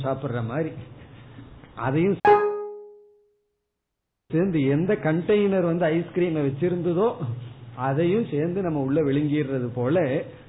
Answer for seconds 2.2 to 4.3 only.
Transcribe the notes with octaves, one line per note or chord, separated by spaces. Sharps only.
G#4 G#5